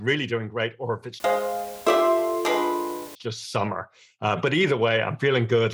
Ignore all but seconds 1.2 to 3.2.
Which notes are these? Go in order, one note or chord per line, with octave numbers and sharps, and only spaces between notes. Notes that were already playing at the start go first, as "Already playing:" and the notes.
G#3 C5 F5
F4 G4 A4 D5 E5 C6
D3 G#3 B4